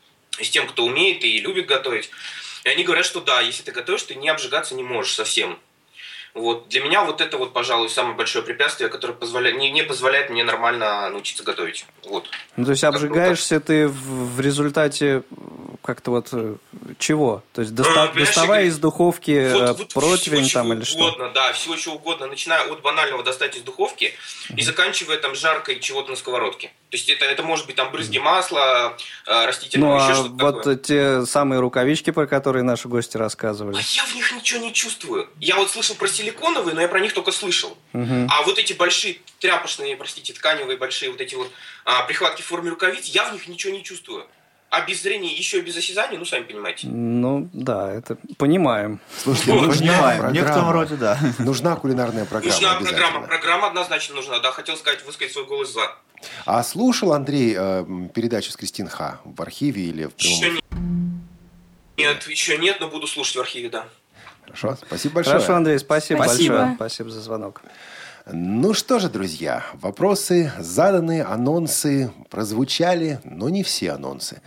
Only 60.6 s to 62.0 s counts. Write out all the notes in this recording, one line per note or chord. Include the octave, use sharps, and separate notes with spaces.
E3
F3